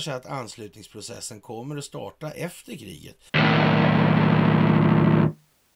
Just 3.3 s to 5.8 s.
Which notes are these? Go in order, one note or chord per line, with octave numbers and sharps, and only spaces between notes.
D#2 A2